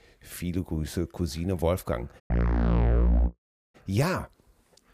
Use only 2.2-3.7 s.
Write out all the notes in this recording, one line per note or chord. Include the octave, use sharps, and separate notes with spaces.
A#1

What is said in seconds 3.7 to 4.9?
Ja,